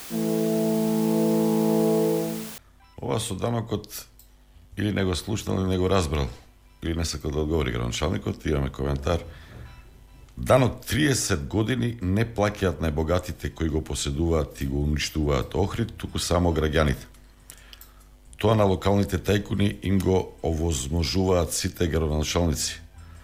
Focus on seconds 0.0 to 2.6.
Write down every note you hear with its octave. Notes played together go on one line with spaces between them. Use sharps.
E3 A3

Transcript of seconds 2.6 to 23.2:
Ова со данокот или не го слушнал, или не го разбрал, или не сакал да одговори градоначалникот, имаме коментар. дано 30 години не плаќаат најбогатите кои го поседуваат и го уништуваат Охрид, туку само граѓаните. Тоа на локалните тајкуни им го овозможуваат сите градоначалници.